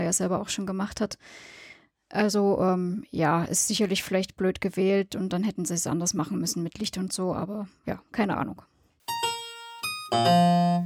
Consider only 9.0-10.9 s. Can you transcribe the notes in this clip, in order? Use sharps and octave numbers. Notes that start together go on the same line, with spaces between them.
A#5
A#4
D#6
A#2
F3